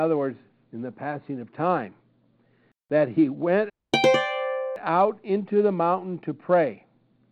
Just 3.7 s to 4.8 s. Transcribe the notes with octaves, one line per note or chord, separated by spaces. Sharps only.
G5
C5
D5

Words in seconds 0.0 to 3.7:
other words, in the passing of time, that he went